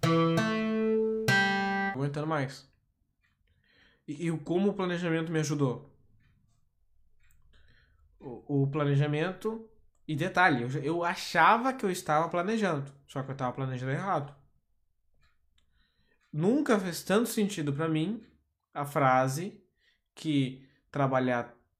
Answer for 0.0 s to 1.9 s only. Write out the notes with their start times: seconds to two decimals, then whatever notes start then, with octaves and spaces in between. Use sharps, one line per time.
0.03 E3
0.37 A3
1.28 G3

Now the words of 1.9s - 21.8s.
aguentando mais. E, e como o planejamento me ajudou? O, o planejamento. E detalhe, eu, eu achava que eu estava planejando, só que eu estava planejando errado. Nunca fez tanto sentido para mim a frase que trabalhar,